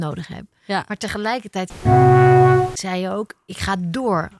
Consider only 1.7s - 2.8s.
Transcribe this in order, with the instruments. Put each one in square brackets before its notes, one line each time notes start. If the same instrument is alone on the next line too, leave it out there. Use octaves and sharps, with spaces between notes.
[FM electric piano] A2 C3 [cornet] F#4